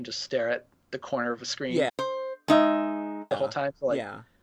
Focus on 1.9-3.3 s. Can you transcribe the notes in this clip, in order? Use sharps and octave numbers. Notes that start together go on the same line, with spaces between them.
C5
G#3 D#4 E5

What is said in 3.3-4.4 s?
the whole time. So, like, yeah,